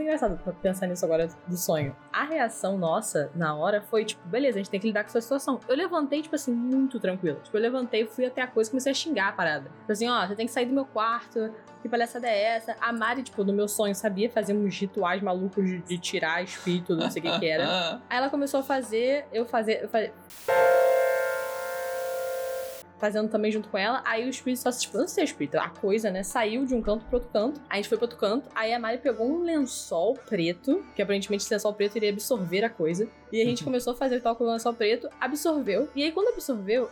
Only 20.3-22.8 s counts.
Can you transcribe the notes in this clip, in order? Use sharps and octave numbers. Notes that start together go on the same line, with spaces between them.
A#4 C5 C#5 E5 F5 A5